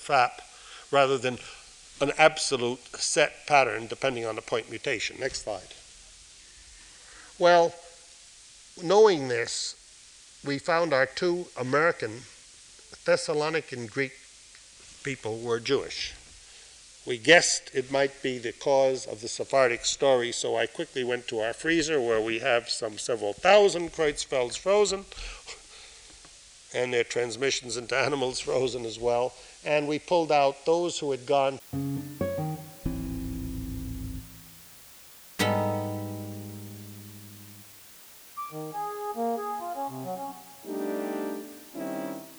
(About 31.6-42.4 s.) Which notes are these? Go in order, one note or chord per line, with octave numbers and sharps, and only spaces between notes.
C#3
D4
C#5
D#3
D1 G#1 E3 C4
G#2 G3 B3 D#4 A4
D6
D#3
G#4
A#3
G#4
F4
C#4
C3
F#3
C#4
G3 A3 B3 D4 D#4 G4
D#3 G3 C4 C#4 D#4 E4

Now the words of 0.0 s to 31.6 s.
FAP rather than an absolute set pattern depending on the point mutation. Next slide. Well, knowing this, we found our two American Thessalonican Greek people were Jewish. We guessed it might be the cause of the Sephardic story, so I quickly went to our freezer where we have some several thousand Creutzfeldts frozen and their transmissions into animals frozen as well. And we pulled out those who had gone